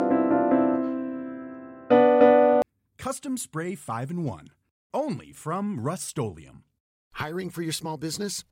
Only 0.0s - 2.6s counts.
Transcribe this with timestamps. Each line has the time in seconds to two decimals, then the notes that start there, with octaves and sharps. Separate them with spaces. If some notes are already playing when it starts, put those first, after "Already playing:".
Already playing: G3 B3 C4 D4 E4 F4
0.10 C4 E4
0.30 D4 F4
0.51 C4 E4
1.90 B3 D4
2.20 B3 D4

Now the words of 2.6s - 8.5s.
Custom Spray 5 and 1. Only from Rust Hiring for your small business?